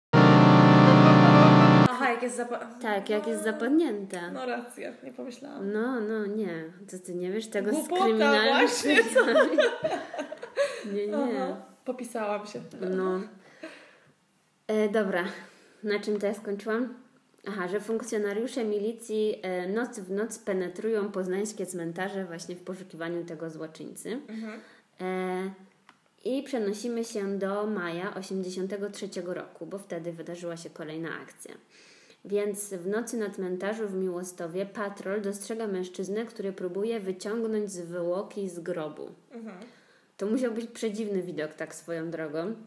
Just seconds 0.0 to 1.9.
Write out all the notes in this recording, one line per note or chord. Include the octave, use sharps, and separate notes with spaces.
C3 D#3 F#3 A3 D4 A#4
C5
D#5
F5
D5
D#5
E5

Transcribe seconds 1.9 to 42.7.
Aha, jak jest zapa... Tak, jak no, jest zapadnięte. No racja, nie pomyślałam. No, no, nie. To ty nie wiesz tego Głupota, z kryminalnym właśnie, co? Nie, nie. Aha, popisałam się. No. E, dobra, na czym to ja skończyłam? Aha, że funkcjonariusze milicji e, noc w noc penetrują poznańskie cmentarze właśnie w poszukiwaniu tego złoczyńcy. Mhm. E, I przenosimy się do maja 83 roku, bo wtedy wydarzyła się kolejna akcja. Więc w nocy na cmentarzu w Miłostowie patrol dostrzega mężczyznę, który próbuje wyciągnąć zwłoki z grobu. Mhm. To musiał być przedziwny widok, tak swoją drogą.